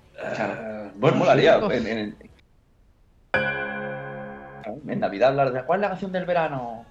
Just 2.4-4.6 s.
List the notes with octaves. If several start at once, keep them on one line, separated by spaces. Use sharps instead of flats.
C#2 C5 F#6 G#6 D7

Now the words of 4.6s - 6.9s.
en Navidad hablar de cuál es la canción del verano.